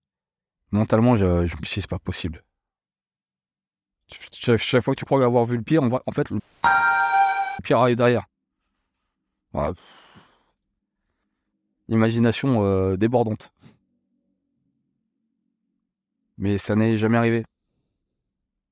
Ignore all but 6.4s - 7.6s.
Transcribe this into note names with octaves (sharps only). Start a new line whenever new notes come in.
G5 A#5 F6 G6